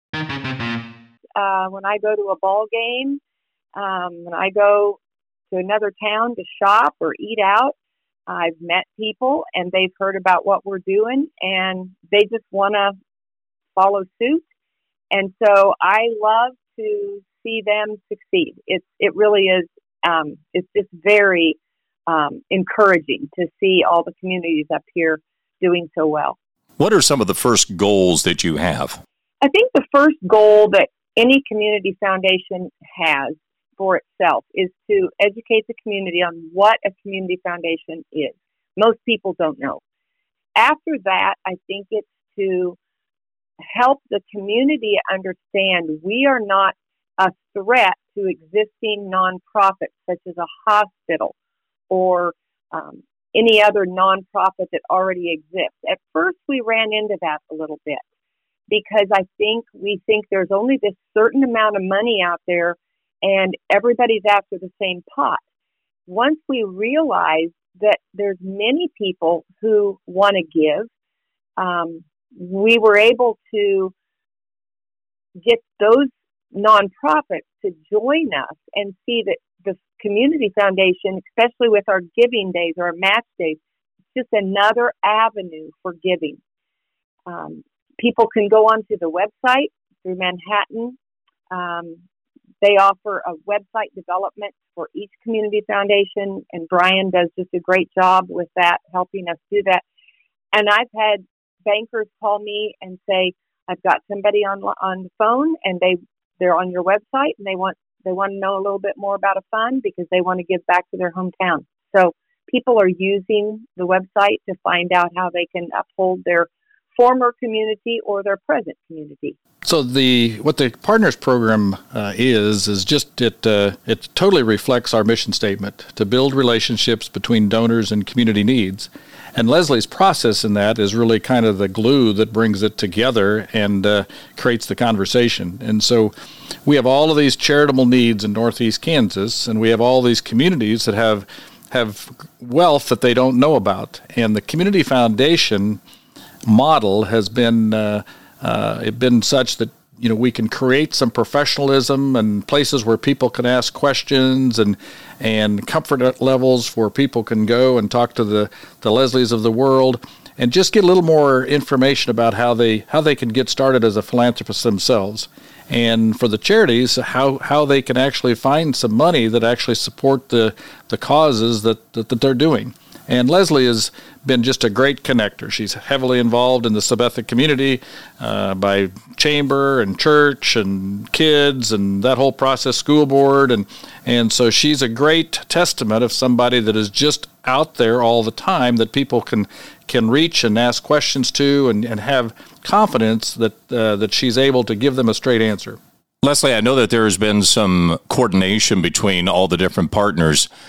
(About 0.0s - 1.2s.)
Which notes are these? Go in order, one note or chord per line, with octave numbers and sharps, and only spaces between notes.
D#3
C#3
C3
A#2